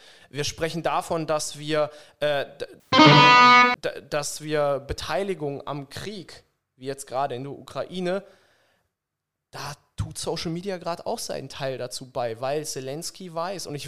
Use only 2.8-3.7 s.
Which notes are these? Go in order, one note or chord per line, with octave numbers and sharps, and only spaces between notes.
C4
D#4
D3
B3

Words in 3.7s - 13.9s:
dass wir Beteiligung am Krieg wie jetzt gerade in der Ukraine, da tut Social Media gerade auch seinen Teil dazu bei, weil Zelensky weiß, und ich